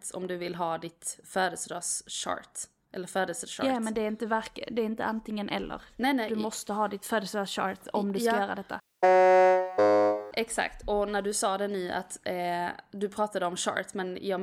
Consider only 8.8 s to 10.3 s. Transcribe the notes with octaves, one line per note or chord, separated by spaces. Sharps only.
F#3
G#2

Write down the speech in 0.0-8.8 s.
om du vill ha ditt födelsedagschart. Eller födelsechart. Ja men det är inte, verk, det är inte antingen eller. Nej, nej. Du måste ha ditt födelsechart om du ska ja, göra detta.